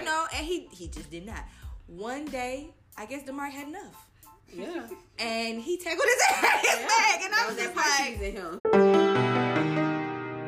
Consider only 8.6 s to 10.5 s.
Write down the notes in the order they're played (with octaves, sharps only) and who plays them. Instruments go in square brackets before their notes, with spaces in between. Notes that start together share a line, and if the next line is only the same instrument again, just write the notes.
[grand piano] A4
[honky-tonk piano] G3 [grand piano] G4
[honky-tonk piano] E4
B2
B3
D#3
D#4